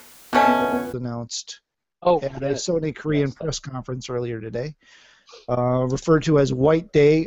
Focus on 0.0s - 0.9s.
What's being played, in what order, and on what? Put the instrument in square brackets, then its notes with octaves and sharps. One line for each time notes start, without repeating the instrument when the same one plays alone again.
[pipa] B2 A3 C#4 [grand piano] B3
[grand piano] B3
B3
B3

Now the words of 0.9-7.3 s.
announced Oh, at a. Sony Korean Yes. press conference earlier today. Uh, referred to as White Day.